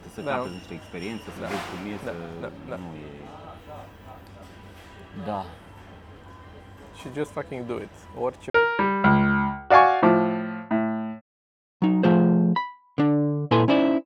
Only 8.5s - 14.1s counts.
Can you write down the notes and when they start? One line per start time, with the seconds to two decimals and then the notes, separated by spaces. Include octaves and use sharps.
8.54 A#4
8.79 G3
9.04 C#2
9.70 F#4 D5 F5 G#5 C#6
10.02 A2 F3 D6
10.71 A2
11.82 F#3 D#4
12.03 F3 A3 F4 G#4 C5
12.56 B5
12.98 D3 D4
13.51 A#2 E4 A4 B4 G#5 C6
13.68 C#4 D#4 E4 C5 D5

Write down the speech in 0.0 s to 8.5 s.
trebuie să Da. capezi niște experiențe, să Da. vezi cum e, Da, să... da, da. Nu e... Da, Și just fucking do it. Orice